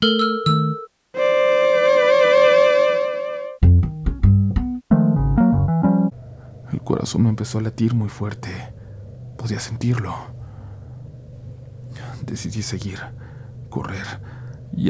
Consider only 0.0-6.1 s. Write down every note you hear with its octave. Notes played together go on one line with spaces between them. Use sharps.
A3 A4 A#4 F6
E6 F6
D#3 A3 E6
C5 D5
F2
D#3
C#4
G2
B3
D#3 F3 G#3 A3
G#1 C#3
F#3 A#3
D1 F#2 C#3
E3
F3 G3 C#4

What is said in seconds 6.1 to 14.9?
El corazón me empezó a latir muy fuerte. Podía sentirlo. Decidí seguir, correr y